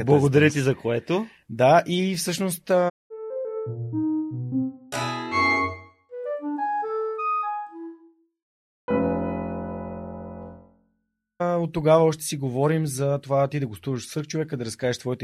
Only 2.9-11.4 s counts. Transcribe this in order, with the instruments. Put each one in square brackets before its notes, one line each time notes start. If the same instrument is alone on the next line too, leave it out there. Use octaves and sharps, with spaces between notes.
[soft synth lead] A4
C5
A4
A#2
D#4
B2
C4
[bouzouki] B2 E4 G#4
[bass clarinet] F#2 [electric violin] C#6 C7
[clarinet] B4
D5
D4
G#5
A4
D#6
G#5
E4
[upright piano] F1 C#4 B4